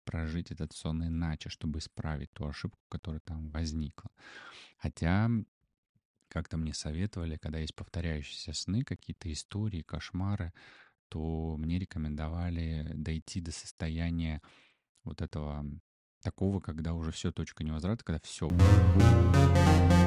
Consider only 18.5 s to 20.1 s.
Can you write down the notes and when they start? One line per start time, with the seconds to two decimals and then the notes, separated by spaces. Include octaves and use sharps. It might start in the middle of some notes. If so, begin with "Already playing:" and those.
Already playing: F2
18.59 G2
18.65 G#2
18.95 G2
18.99 F2 A#2
19.34 C#3
19.55 F3
19.66 F2 D#3
19.90 F3